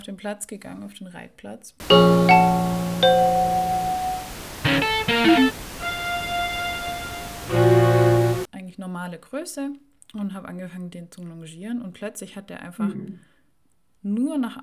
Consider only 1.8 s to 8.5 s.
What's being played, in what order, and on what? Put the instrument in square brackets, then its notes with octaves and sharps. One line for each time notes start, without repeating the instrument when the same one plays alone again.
[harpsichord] A#1 C#4 [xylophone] G#4
[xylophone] F#5 A5
[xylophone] C5 [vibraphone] F#5
[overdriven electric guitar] D#3 C#4
A4
A#3 A#4
[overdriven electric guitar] A3 F5 [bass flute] E4
[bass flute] C4 [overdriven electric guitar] A4
[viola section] F5
[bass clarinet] A#2 [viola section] F3 F#4